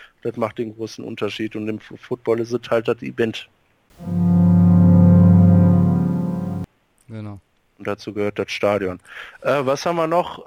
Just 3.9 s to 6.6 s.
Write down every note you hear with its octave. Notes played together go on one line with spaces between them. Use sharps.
G2 C#3 F3 B3